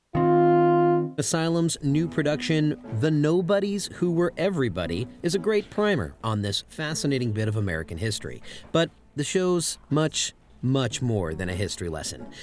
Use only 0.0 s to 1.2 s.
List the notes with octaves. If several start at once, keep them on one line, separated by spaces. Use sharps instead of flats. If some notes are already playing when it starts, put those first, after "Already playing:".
D#3 C4 F4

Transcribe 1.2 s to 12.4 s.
Asylum's new production, The Nobodies Who Were Everybody, is a great primer on this fascinating bit of American history. But the show's much, much more than a history lesson.